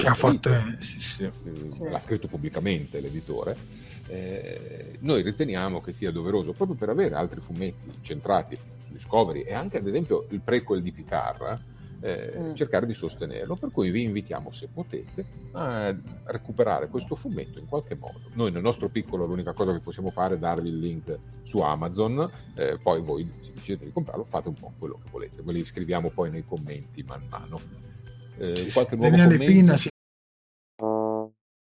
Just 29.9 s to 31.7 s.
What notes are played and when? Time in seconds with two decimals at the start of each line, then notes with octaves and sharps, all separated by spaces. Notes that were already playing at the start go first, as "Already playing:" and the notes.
30.82 A2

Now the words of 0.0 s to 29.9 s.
che ha fatto, sì, sì. Eh, l'ha scritto pubblicamente l'editore eh, noi riteniamo che sia doveroso proprio per avere altri fumetti centrati su Discovery e anche ad esempio il prequel di Picard eh, mm. cercare di sostenerlo. Per cui vi invitiamo, se potete, a recuperare questo fumetto in qualche modo. Noi nel nostro piccolo l'unica cosa che possiamo fare è darvi il link su Amazon, eh, poi voi se decidete di comprarlo fate un po' quello che volete, ve li scriviamo poi nei commenti man mano. Eh, qualche Daniele, Pina ci